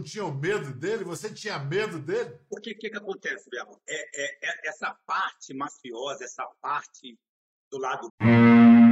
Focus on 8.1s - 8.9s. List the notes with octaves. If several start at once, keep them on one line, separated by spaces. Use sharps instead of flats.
A#2